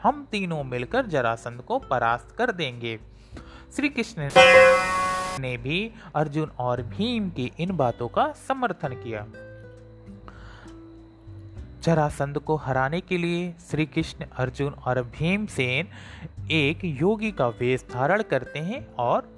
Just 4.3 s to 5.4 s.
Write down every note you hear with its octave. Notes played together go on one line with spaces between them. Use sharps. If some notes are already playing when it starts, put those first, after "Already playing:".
F#3 C5
C5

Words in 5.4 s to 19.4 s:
ने भी अर्जुन और भीम की इन बातों का समर्थन किया। जरासंध को हराने के लिए श्री कृष्ण अर्जुन और भीमसेन एक योगी का वेश धारण करते हैं और